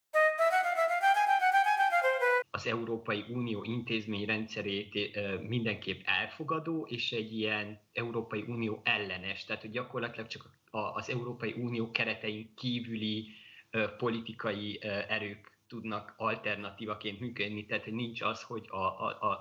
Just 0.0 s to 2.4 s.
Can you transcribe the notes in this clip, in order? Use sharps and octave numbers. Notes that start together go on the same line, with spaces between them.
D#5
E5
F#5
F5
E5
F5
G5
G#5
G5
F#5
G5
G#5
G5
F5
C5
B4